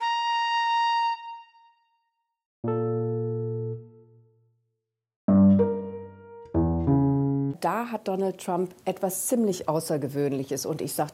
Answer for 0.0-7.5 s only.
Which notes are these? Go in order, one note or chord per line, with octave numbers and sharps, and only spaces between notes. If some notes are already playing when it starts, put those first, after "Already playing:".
A#5
A#2 A4
G2
A#4
E2
C#3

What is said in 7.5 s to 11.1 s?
da hat Donald Trump etwas ziemlich Außergewöhnliches und ich sage